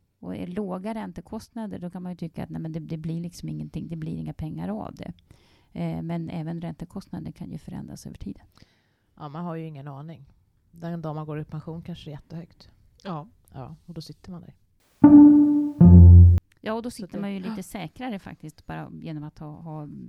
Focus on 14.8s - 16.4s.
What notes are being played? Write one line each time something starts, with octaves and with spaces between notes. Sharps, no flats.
D4
F2 F3